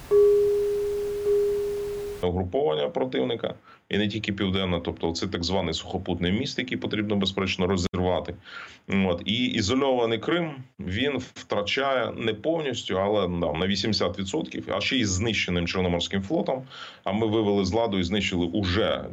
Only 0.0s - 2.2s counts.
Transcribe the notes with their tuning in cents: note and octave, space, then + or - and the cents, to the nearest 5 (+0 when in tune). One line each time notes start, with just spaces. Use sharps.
G#4 -25
G#4 -30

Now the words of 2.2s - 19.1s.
угруповання противника і не тільки південна, тобто це так званий сухопутний міст, який потрібно безперечно розірвати. От і ізольований Крим він втрачає не повністю, але да, на 80%, а ще й знищеним Чорноморським флотом. А ми вивели з ладу і знищили уже